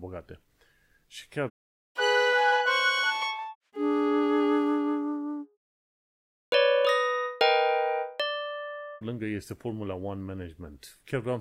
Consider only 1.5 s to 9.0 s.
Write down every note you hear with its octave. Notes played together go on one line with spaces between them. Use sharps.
G#4 B4 F#6
G#5
C5 C#6
A5
D4 G#4
B4 C#5 D5
B4 D#6 A#6
A#4 B4 D#5 G5
D5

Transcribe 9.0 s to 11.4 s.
lângă este Formula One Management. Chiar vreau